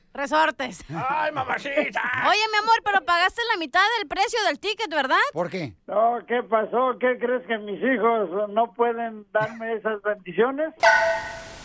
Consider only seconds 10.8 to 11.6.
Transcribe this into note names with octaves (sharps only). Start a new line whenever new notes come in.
E5 A5 F#6 A#6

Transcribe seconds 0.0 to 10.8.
Resortes. ¡Ay, mamacita! Oye, mi amor, pero pagaste la mitad del precio del ticket, ¿verdad? ¿Por qué? No, ¿qué pasó? ¿Qué crees que mis hijos no pueden darme esas bendiciones?